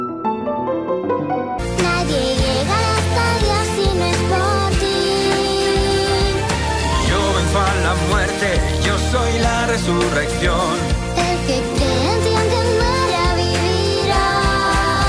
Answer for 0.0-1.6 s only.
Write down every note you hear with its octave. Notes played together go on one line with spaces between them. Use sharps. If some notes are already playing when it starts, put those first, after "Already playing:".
Already playing: B2 E6
E4
A3 A5
E2
D5
B2
C5
E4
F#3 C5
G2
B4
D3
F#5
B3